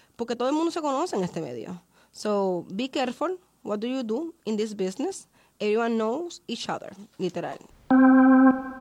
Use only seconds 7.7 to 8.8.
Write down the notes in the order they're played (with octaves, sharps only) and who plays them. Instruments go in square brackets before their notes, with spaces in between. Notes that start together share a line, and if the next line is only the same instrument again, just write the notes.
[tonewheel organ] C4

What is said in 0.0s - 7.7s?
porque todo el mundo se conoce en este medio. So, be careful. What do you do in this business? Everyone knows each other, literal.